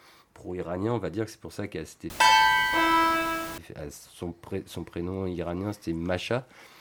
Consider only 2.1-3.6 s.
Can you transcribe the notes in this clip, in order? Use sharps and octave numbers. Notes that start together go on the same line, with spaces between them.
A5 B5 G6 C#7
E4